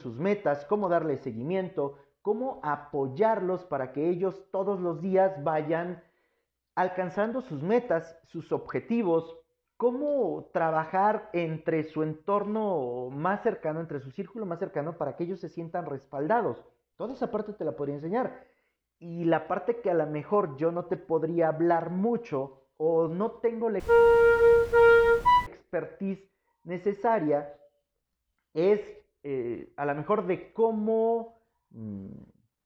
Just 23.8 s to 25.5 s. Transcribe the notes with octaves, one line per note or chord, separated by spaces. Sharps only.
A#4
A#4
B5